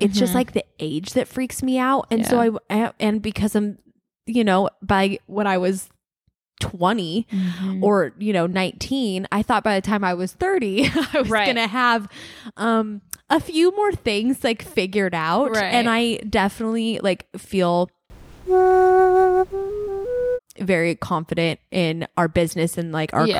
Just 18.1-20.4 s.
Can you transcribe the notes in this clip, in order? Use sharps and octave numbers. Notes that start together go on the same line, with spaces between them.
F#4
G4
G#4
G4
B4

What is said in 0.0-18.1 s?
It's just Mhm. like the age that freaks me out. And so I, I and because I'm, you know, by when I was 20 Mm-hmm. or you know 19 i thought by the time i was 30 i was Right. gonna have um a few more things like figured out Right. and i definitely like feel